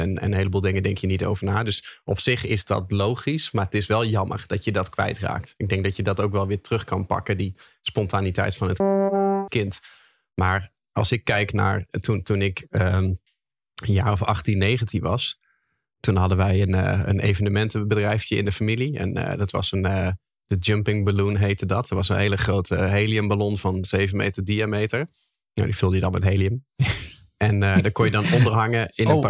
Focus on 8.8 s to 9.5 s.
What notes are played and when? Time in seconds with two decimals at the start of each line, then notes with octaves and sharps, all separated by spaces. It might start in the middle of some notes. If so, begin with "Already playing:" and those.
Already playing: G3
9.10 G3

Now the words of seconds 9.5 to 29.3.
kind. Maar als ik kijk naar toen, toen ik um, een jaar of 18, 19 was. Toen hadden wij een, uh, een evenementenbedrijfje in de familie. En uh, dat was een, uh, de jumping balloon heette dat. Dat was een hele grote heliumballon van 7 meter diameter. Nou, die vulde je dan met helium. En uh, daar kon je dan onderhangen, in Oh.